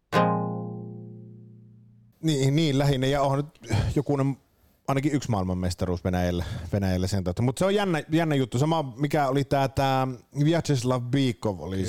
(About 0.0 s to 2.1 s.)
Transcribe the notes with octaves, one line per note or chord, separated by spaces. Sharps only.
A#2 F3 G#3 C4